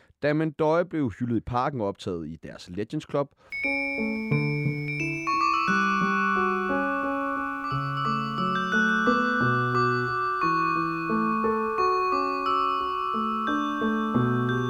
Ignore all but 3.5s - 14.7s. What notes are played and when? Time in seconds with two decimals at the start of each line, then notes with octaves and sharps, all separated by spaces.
3.52 C#7
3.64 C#4 D7
3.98 A3
4.31 D3 D7
4.65 D3
4.88 D7
5.00 E4 E7
5.27 C#6
5.33 E4
5.41 D6
5.54 E6
5.68 G3 F#6
6.01 G3
6.36 F#4
6.69 C#4
7.03 C#4
7.36 C#4
7.64 D6
7.71 C#3 E6
7.97 E6
8.05 A3 D6
8.38 F#3 E6
8.55 G6
8.72 A3 F#6
8.89 F#6
9.06 B3 D6
9.41 B2
9.74 F#4 D6
10.08 F#4
10.41 E3 C#6
10.75 E3
11.09 A3
11.44 A4
11.78 F#4 C#6
12.12 C#4 D6
12.46 F#4 E6
12.79 F#4
13.14 A3
13.47 D4 G6
13.81 A3
14.14 B2
14.49 G4 G6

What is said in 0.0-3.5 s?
Damon Døje blev hyldet i parken og optaget i deres Legends Club,